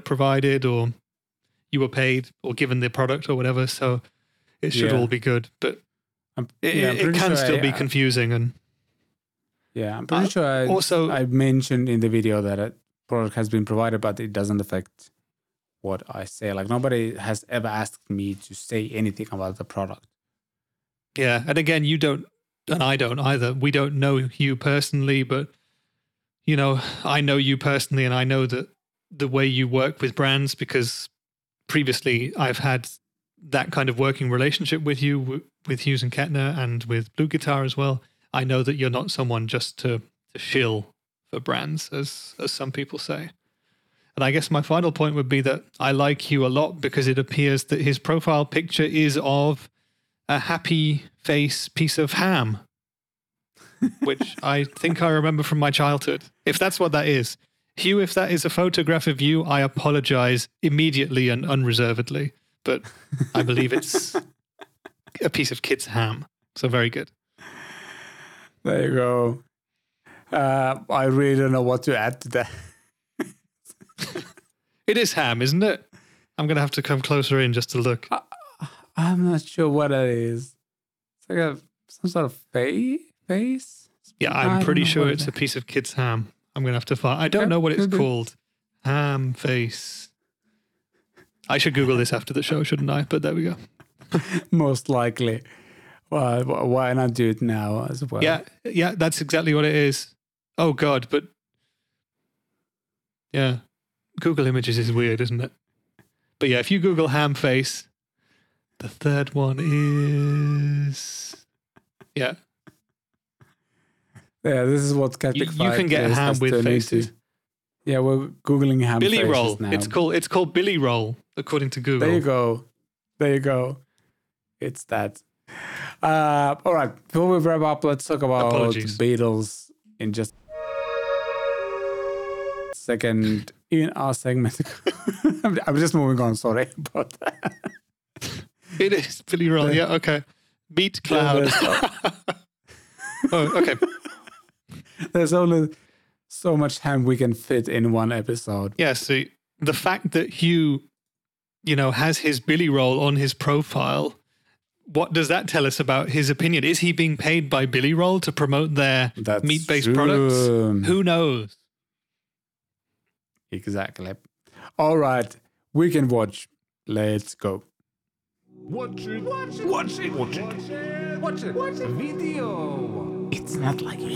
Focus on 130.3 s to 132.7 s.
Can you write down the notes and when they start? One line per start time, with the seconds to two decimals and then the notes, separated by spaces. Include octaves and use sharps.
130.49 A#4 C#5 D#5 D#6
131.57 G4 C#5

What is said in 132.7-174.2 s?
a second in our segment. I'm just moving on. Sorry about that. It is Billy roll. Yeah, okay. Beat cloud. oh, okay. There's only so much ham we can fit in one episode. Yeah, so the fact that Hugh, you know, has his Billy roll on his profile, what does that tell us about his opinion? Is he being paid by Billy Roll to promote their That's meat-based true. products? Who knows? Exactly. All right. We can watch. Let's go. Watch it. Watch it. Watch it. Watch it. Watch it. Watch it. Video. It's not like you